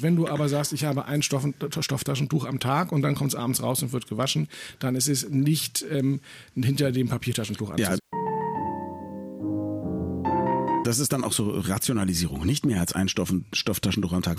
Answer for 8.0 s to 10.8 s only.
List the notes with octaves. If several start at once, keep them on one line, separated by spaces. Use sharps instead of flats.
D3 F#3 A3 A#5
A5
A#5
F#2 D#3 G#3 C#4 F4 A5
D#3 G3 C4 D#4
G#2 D#3 G#3 C4 D#4
F2 C3 D#3 F#3
C3 E3 G3 C4 F4 A5
A#5
E3 A#5